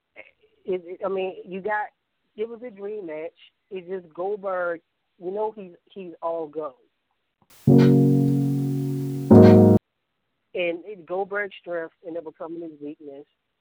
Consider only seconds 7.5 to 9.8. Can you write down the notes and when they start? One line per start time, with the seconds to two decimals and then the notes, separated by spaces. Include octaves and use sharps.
7.67 C#3 F#3 A#3
9.31 G#2 F#3 A#3 D#4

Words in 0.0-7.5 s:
it, it, I mean, you got it was a dream match. It's just Goldberg. You know he's he's all go,